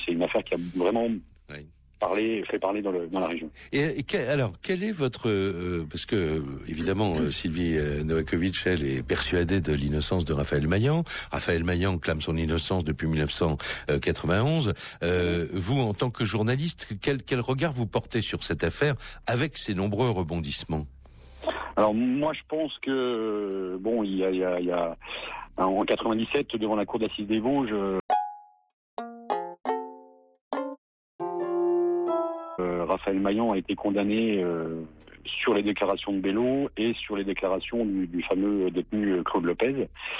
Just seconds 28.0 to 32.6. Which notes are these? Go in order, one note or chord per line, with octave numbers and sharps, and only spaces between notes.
F#5 G#5
A#3
F3 G#4
C4 F#4 A4
C#4 D4 C5
F3 G4
F4 C#5 D5
E4 E5 G#5